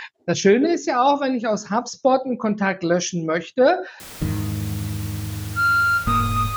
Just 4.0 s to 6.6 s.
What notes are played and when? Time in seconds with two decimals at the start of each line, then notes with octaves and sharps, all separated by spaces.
4.22 E2 G#2 D#3
5.56 F6
6.07 E1 G#2 A#3 D#6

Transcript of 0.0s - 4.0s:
Das Schöne ist ja auch, wenn ich aus HubSpot einen Kontakt löschen möchte,